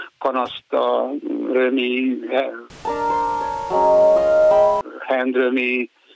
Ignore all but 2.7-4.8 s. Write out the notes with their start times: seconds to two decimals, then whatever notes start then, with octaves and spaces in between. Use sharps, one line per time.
2.85 D4 A#4 A5
3.10 C5
3.41 C#5
3.70 F#3 G#3 C#4
4.15 F4 D#5 F5
4.51 G#3 E5 G5 B5